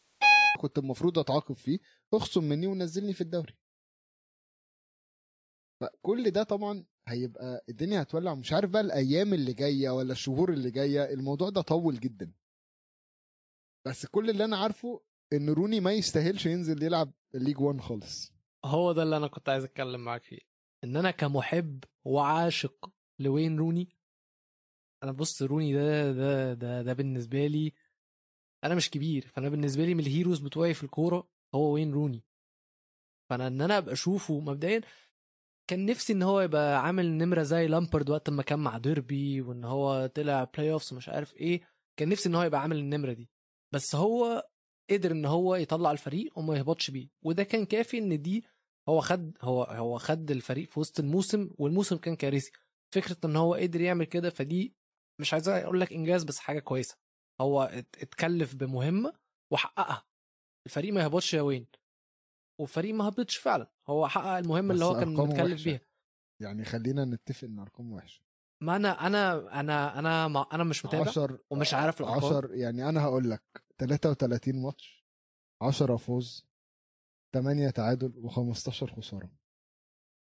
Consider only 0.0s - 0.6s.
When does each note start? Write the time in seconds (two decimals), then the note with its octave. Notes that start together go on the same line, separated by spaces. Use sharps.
0.22 G#5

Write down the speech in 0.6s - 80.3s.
كنت المفروض اتعاقب فيه اخصم مني ونزلني في الدوري. فكل ده طبعا هيبقى الدنيا هتولع. مش عارف بقى الأيام اللي جاية ولا الشهور اللي جاية الموضوع ده طول جدا. بس كل اللي أنا عارفه إن روني ما يستاهلش ينزل يلعب ليج 1 خالص. هو ده اللي أنا كنت عايز أتكلم معاك فيه. إن أنا كمحب وعاشق لوين روني؟ أنا بص روني ده ده ده ده بالنسبة لي أنا مش كبير فأنا بالنسبة لي من ال heroes بتوعي في الكورة هو وين روني. فأنا إن أنا أبقى أشوفه مبدئيا كان نفسي إن هو يبقى عامل نمرة زي لامبارد وقت ما كان مع ديربي وإن هو طلع play offs مش عارف إيه كان نفسي إن هو يبقى عامل النمرة دي. بس هو قدر إن هو يطلع الفريق وما يهبطش بيه وده كان كافي إن دي هو خد هو هو خد الفريق في وسط الموسم والموسم كان كارثي. فكرة إن هو قدر يعمل كده فدي مش عايز أقول لك إنجاز بس حاجة كويسة. هو اتكلف بمهمة وحققها. الفريق ما يهبطش يا وين. والفريق ما هبطش فعلا. هو حقق المهمة اللي هو كان متكلف بيها. يعني خلينا نتفق إن أرقام وحشة. ما أنا أنا أنا أنا ما أنا مش متابع عشر ومش عارف الأرقام. 10 يعني أنا هقول لك 33 ماتش 10 فوز 8 تعادل و15 خسارة.